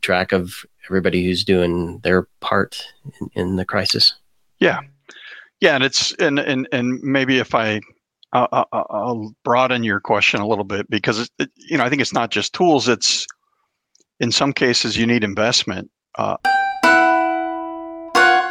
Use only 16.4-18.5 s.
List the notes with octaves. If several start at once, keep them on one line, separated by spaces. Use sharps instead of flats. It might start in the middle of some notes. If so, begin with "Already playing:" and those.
G5
E4 F#5
F4 C#5 F#5